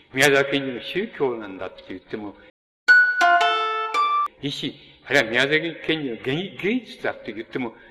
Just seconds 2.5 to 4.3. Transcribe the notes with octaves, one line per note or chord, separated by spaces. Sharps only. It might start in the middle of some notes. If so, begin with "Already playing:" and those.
F#6
F4
A4
D6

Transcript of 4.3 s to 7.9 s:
いいし、あるいは宮沢賢治の芸術だって言っても、